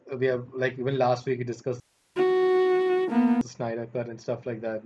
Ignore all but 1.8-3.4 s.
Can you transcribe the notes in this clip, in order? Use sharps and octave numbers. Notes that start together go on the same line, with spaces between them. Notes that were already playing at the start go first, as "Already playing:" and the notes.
F#4
A#3 B3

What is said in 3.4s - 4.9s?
the Snyder cut and stuff like that.